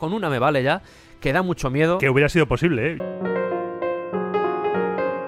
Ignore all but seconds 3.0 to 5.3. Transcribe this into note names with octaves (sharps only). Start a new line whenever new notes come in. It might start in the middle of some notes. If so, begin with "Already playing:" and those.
Already playing: F#3 C5 C#5 D#5
F#3 A#4
C5
F4
F4 C5
F#3 G#4
G#4
F4 F#4
G#4
F#3 A#4
C5
C#4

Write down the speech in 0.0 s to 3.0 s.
con una me vale ya, que da mucho miedo. Que hubiera sido posible, ¿eh?